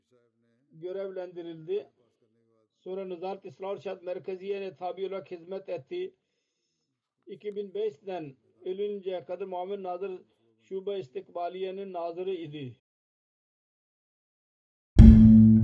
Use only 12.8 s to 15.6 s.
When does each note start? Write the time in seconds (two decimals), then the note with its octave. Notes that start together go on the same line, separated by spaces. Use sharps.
14.99 A2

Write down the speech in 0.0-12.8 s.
görevlendirildi. Sonra Nezaret İsrar Şad Merkeziye'ne tabi olarak hizmet etti. 2005'ten ölünceye kadar Muhammed Nazır Şube İstikbaliye'nin nazırı idi.